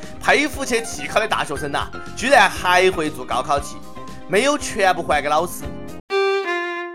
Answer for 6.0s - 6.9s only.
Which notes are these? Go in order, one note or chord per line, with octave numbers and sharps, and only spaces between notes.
G4
F4